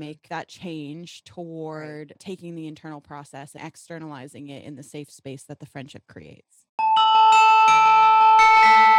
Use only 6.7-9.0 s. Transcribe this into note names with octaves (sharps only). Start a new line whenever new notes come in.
A5
E6 F#7
A5
E6 E7
A5
E6 D7
A5
E6
A5
E6 C#7
A5
B6
E6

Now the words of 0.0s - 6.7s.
make that change toward right. taking the internal process and externalizing it in the safe space that the friendship creates.